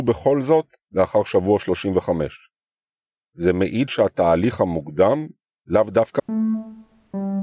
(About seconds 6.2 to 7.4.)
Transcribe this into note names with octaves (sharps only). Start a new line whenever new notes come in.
A3
G3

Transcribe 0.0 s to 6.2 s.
בכל זאת לאחר שבוע 35. זה מעיד שהתהליך המוקדם לאו דווקא